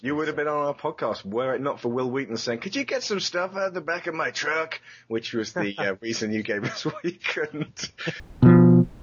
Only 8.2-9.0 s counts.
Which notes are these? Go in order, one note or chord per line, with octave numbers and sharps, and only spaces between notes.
B2 F3